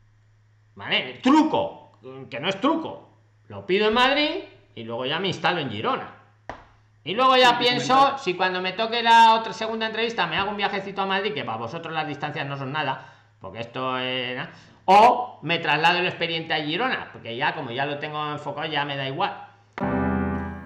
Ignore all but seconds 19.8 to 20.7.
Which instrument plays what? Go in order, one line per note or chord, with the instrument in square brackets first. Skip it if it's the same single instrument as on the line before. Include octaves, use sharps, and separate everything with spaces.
[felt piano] E2 C3 G3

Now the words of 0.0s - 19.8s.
¿Vale? Truco, que no es truco. Lo pido en Madrid y luego ya me instalo en Girona. Y luego ya pienso, si cuando me toque la otra segunda entrevista me hago un viajecito a Madrid, que para vosotros las distancias no son nada, porque esto era... O me traslado el expediente a Girona, porque ya como ya lo tengo enfocado ya me da igual.